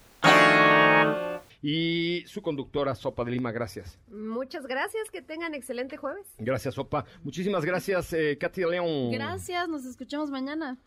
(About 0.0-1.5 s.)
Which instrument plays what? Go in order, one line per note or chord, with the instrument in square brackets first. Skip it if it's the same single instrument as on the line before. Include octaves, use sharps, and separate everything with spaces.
[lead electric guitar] D#3 A3 [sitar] F3 D4 F#4 [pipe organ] G#5 A#5 C#6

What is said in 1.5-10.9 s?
Y su conductora, Sopa de Lima, gracias. Muchas gracias, que tengan excelente jueves. Gracias, Sopa. Muchísimas gracias, eh, Katy León. Gracias, nos escuchamos mañana.